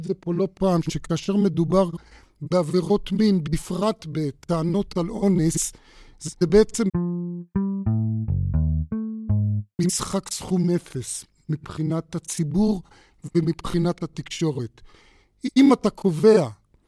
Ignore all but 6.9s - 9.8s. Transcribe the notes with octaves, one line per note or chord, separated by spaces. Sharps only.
F3
G3
A2
F#1
D#2
A3
G#2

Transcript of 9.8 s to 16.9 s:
משחק סכום אפס מבחינת הציבור ומבחינת התקשורת. אם אתה קובע